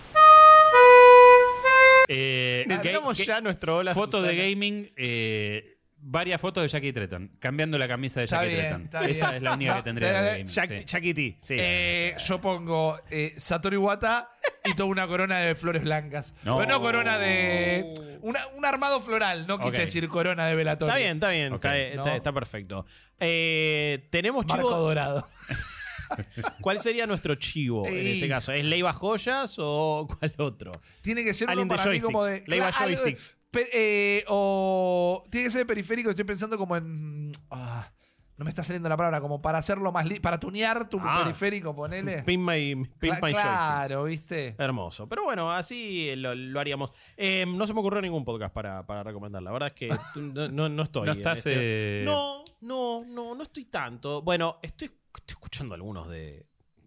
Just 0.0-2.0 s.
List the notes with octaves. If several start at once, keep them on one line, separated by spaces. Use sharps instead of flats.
D#5
B4
C5